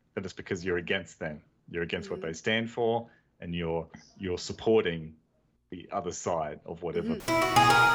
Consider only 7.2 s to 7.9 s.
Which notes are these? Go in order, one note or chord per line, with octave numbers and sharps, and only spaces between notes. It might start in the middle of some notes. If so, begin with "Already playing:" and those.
E4
F#4
G#4
A#4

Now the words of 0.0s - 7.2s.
then it's because you're against them. You're against what they stand for, and you're you're supporting the other side of whatever Mhm.